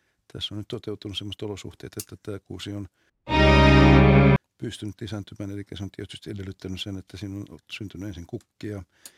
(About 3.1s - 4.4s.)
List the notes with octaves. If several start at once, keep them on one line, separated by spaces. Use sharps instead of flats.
C#2 C#3 G3 D#4